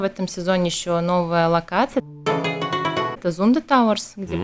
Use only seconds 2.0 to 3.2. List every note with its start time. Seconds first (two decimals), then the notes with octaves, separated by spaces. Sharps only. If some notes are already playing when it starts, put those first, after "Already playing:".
Already playing: D3
2.26 C#3 E3 G#3 A4
2.44 G#4
2.61 F#4
2.73 F#4
2.85 E4
2.96 B2 A3 F#4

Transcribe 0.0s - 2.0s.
В этом сезоне еще новая локация.